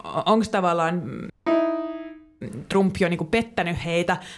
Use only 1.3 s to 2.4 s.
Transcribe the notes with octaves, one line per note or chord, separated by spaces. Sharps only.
D#4 E4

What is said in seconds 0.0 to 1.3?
onko tavallaan